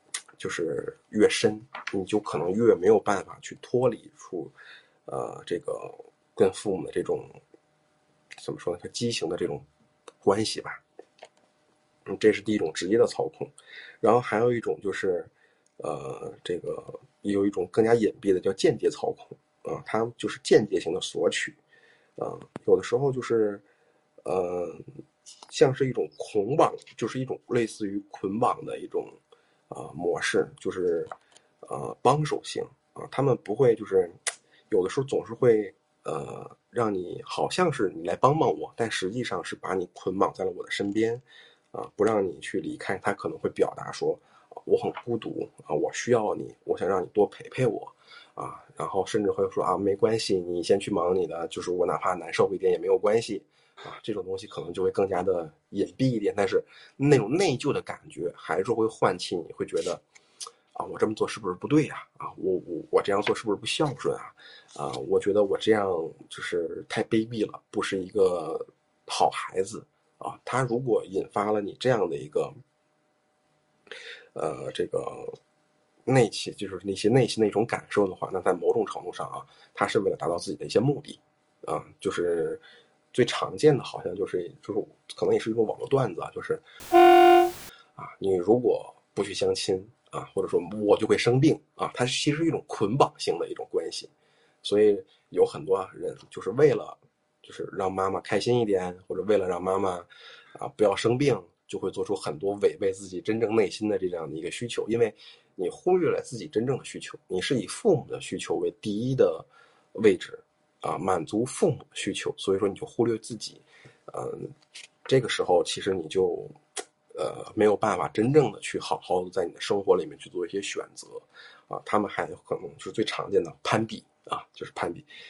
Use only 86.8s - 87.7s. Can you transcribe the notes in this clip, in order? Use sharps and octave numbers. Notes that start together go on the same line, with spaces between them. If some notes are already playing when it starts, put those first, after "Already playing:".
F4 F#5